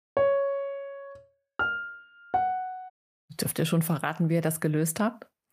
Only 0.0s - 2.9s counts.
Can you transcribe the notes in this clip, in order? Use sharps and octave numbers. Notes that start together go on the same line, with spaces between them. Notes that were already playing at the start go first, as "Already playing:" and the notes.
C#5
F6
F#5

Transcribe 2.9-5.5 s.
Dürft ihr schon verraten, wie ihr das gelöst habt?